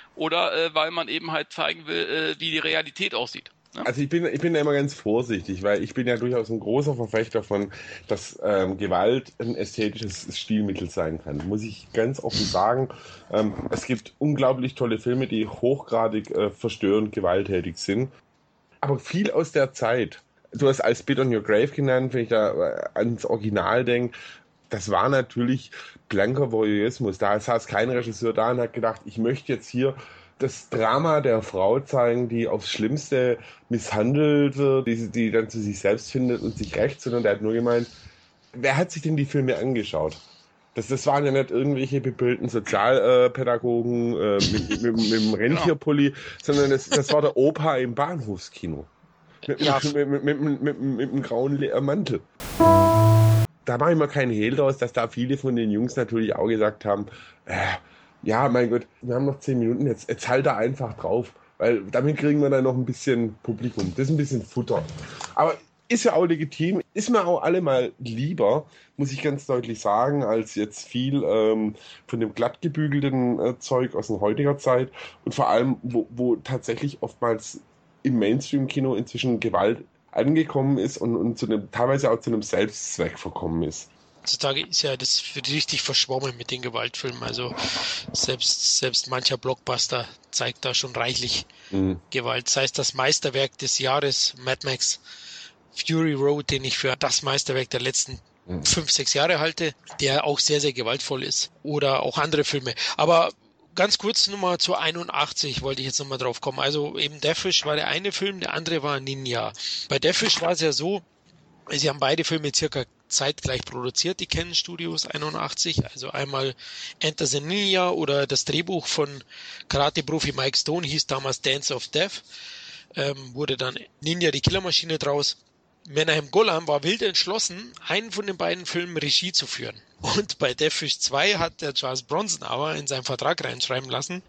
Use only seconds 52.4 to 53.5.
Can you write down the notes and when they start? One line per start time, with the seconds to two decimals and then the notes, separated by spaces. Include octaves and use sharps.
52.59 G2 E4
52.90 A2